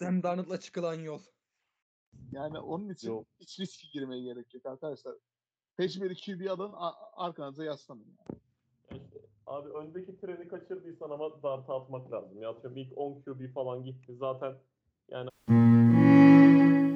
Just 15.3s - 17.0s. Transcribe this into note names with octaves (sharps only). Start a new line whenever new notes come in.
A#2
E3 C#4